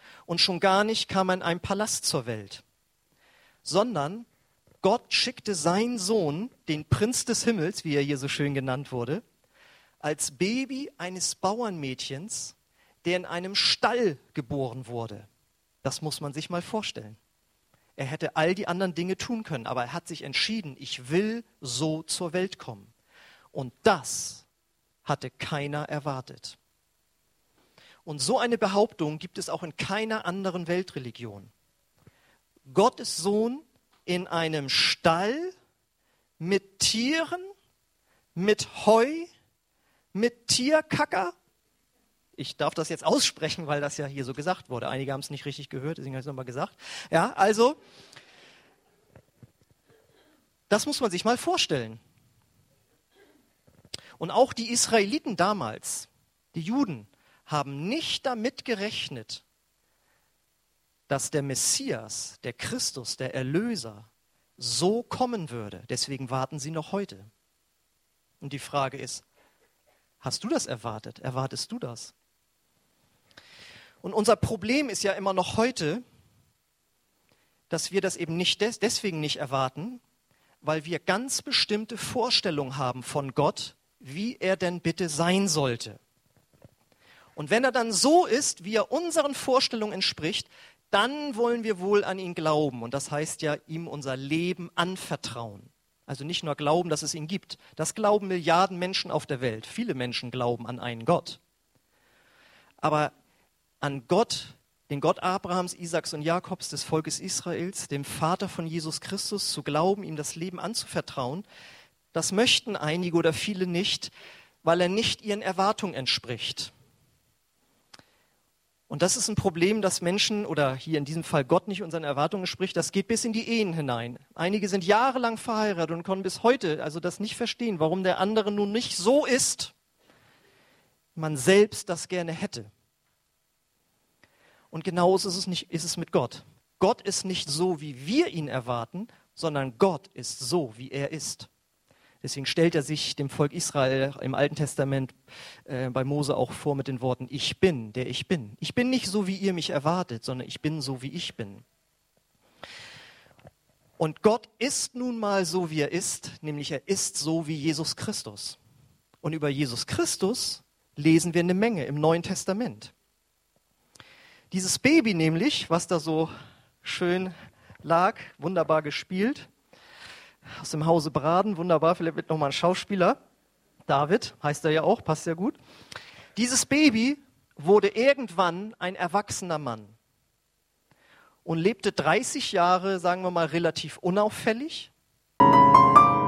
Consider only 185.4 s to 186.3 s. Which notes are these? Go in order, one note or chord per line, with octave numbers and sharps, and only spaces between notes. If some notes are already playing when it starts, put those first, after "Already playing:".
Already playing: E2 C3 D#3 G#3 C#4 A#5 B5
B5
C6
D6